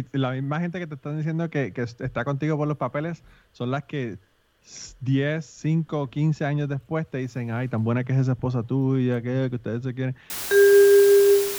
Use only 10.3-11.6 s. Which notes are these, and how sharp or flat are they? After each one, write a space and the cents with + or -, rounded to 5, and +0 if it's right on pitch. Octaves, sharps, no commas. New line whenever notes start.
G4 +40